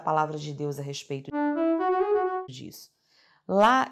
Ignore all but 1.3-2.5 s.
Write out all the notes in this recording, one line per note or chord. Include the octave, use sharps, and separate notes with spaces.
D4
E4
F#4
F#4
G#4
F#4
F#4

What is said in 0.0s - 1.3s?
palavra de Deus a respeito